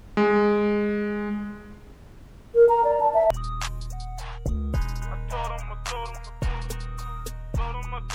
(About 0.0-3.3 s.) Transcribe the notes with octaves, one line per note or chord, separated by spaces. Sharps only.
G#3
A#4
A#5
D5
A5
E5